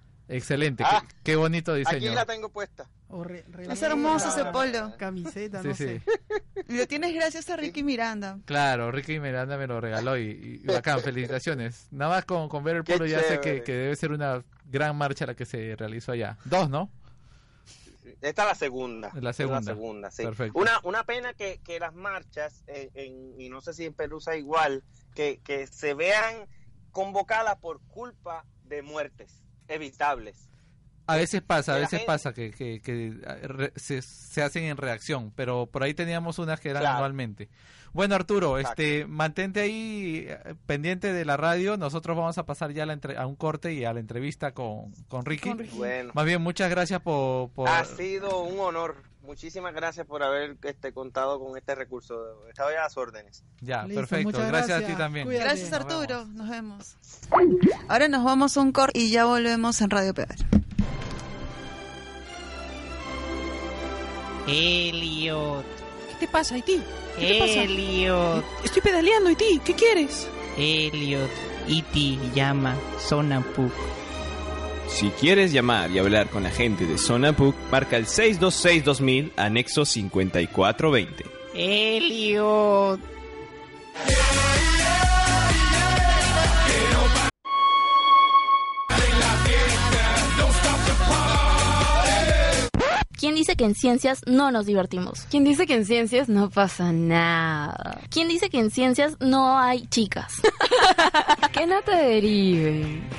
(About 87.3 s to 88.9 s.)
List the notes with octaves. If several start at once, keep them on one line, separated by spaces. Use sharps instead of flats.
C#6